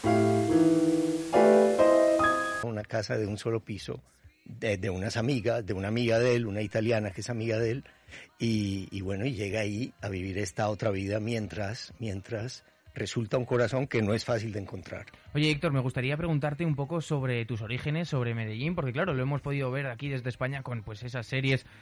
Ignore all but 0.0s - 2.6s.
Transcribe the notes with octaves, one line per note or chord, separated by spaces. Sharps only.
A2 G4 F5
D#3 E3
A3 G4 B4 D5 F5 G#5
E4 C5 D#5
D#6 G#6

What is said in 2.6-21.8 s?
una casa de un solo piso de, unas amigas, de una amiga de él, una italiana que es amiga de él, y, y bueno, y llega ahí a vivir esta otra vida mientras, mientras resulta un corazón que no es fácil de encontrar. Oye, Héctor, me gustaría preguntarte un poco sobre tus orígenes, sobre Medellín, porque claro, lo hemos podido ver aquí desde España con pues esas series